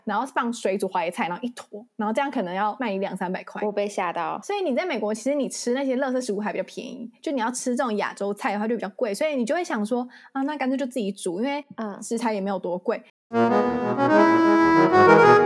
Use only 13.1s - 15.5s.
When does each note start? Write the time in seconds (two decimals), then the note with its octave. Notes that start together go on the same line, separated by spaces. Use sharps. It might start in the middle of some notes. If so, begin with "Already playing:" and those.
13.33 A#2 A#3
13.49 G#3 B3
13.65 E2
13.81 B2 G#3
13.97 B2 C#4
14.08 G#3 D#4
14.17 E4
14.28 A#2
14.44 G#3
14.60 E2
14.75 D#3 F#3
14.92 G#2 F#4
15.06 E3 G#3 A#4
15.17 A#4
15.23 B2 G#4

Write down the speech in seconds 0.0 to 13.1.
然后放水煮花椰菜，然后一坨，然后这样可能要卖你两三百块。我被吓到。所以你在美国，其实你吃那些垃圾食物还比较便宜。就你要吃这种亚洲菜的话，就比较贵，所以你就会想说啊，那干脆就自己煮，因为嗯，食材也没有多贵。